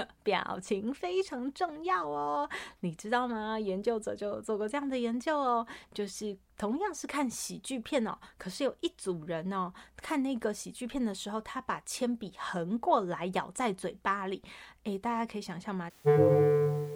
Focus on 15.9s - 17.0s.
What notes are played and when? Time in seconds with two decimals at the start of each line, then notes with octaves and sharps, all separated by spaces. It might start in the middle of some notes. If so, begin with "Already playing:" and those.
16.06 D3
16.18 G#2
16.30 D3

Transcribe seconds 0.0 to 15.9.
表情非常重要哦，你知道吗？研究者就做过这样的研究哦，就是同样是看喜剧片哦，可是有一组人哦，看那个喜剧片的时候，他把铅笔横过来咬在嘴巴里，诶，大家可以想象吗？